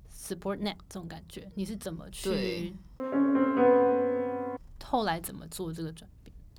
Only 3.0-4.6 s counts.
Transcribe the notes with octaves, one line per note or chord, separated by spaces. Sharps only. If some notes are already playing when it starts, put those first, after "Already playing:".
Already playing: C4
C#4
C4
B3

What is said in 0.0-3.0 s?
support net 这种感觉，你是怎么去